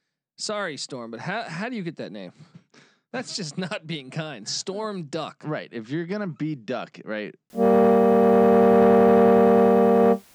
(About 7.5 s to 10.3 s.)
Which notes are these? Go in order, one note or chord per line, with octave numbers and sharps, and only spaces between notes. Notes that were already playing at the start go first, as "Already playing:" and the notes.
G3 A#3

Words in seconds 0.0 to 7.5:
Sorry, Storm, but how how do you get that name? That's just not being kind. Storm Duck. right. If you're gonna be Duck, right?